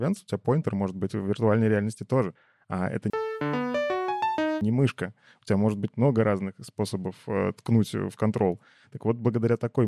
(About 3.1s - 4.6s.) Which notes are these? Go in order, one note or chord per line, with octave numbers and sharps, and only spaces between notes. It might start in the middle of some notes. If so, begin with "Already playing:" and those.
A4
D3
B3
D5
F#4
G#5
A5
D#4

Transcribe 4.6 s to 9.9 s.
не мышка. У тебя может быть много разных способов э, ткнуть в контрол. Так вот, благодаря такой